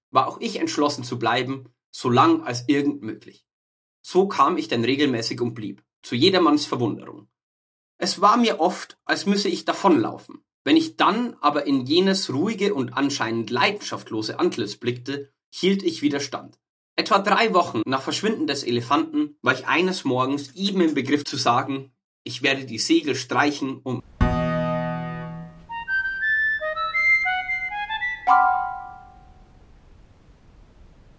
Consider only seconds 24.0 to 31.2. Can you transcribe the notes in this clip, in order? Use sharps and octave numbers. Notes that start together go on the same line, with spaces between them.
B2 E3 D#5
A#5
G6
G6
A6
D#5
E6
C7
F#5
C7
G#5
A5
B6
F#5 G5 B5 C6 D6 F6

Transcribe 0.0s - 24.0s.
war auch ich entschlossen zu bleiben, so lang als irgend möglich. So kam ich denn regelmäßig und blieb, zu jedermanns Verwunderung. Es war mir oft, als müsse ich davonlaufen. Wenn ich dann aber in jenes ruhige und anscheinend leidenschaftslose Antlitz blickte, hielt ich Widerstand. Etwa drei Wochen nach Verschwinden des Elefanten war ich eines Morgens eben im Begriff zu sagen, ich werde die Segel streichen und